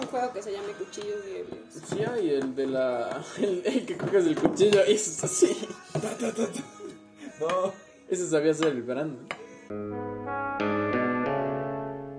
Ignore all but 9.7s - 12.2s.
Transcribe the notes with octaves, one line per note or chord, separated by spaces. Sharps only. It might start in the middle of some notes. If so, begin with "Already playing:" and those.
Already playing: G#2
B3
C#4
G#2 D4
B2
C#3 A3